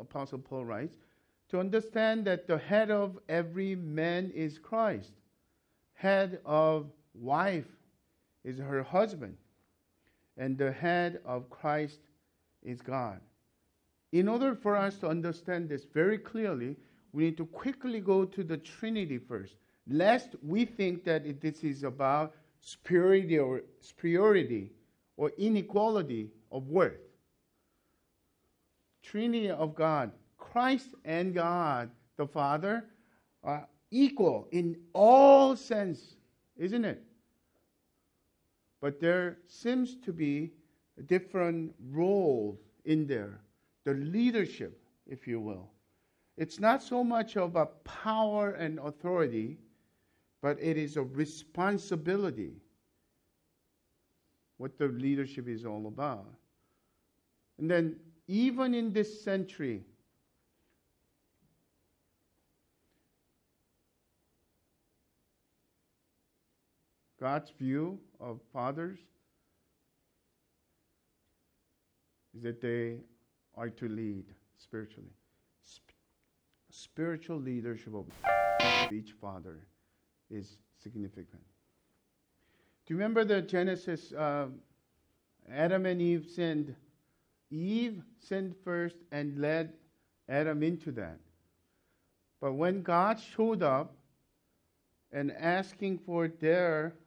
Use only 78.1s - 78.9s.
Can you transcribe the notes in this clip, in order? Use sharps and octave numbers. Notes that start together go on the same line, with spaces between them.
D5 F5 G5
B3 F4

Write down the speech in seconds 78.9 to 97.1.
each father is significant. Do you remember the Genesis? Uh, Adam and Eve sinned. Eve sinned first and led Adam into that. But when God showed up and asking for their